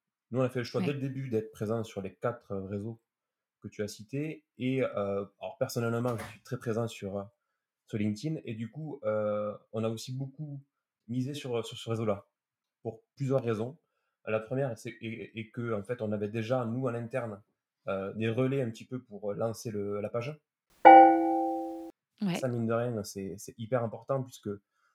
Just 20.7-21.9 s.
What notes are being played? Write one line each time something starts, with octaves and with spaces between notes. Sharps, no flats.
E4 C5 F5 G5 G#5